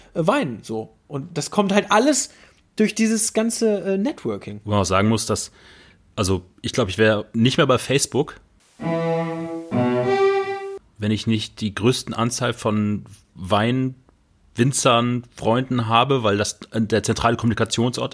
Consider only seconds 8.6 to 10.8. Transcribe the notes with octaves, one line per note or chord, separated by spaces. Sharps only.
E3
B2
G4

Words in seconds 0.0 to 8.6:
Weinen. So. Und das kommt halt alles durch dieses ganze äh, Networking. Wo man auch sagen muss, dass also ich glaube, ich wäre nicht mehr bei Facebook,